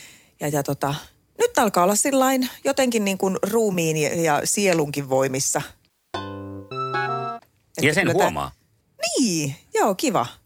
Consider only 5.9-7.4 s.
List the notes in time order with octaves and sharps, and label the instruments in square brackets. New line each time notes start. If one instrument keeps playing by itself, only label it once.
[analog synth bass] G2 [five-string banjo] B4 C5 A5
[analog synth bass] C3 [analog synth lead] E6
[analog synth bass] C3 [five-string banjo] F#4 [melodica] F#5 G#5
[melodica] A#3